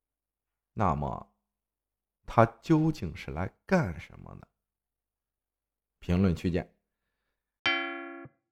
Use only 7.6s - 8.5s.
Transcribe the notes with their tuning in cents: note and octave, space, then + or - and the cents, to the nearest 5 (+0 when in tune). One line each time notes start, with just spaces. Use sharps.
C#4 +0 F4 -45 G5 -30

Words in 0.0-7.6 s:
那么他究竟是来干什么的？评论区见。